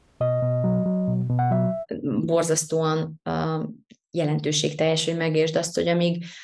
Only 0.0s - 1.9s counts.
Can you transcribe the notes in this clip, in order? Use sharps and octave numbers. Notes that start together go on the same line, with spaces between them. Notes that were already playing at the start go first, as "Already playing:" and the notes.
B2 D#5
B2
F#3
F#3
B2
B2
F#5
F#3 E5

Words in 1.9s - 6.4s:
borzasztóan jelentőségteljes, hogy megértsd azt, hogy amíg,